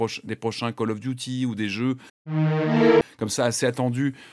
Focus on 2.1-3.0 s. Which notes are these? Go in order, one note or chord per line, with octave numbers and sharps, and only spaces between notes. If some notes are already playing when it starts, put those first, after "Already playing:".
D#3
A#3 E4 A4 A#4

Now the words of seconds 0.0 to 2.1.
des prochains Call of Duty ou des jeux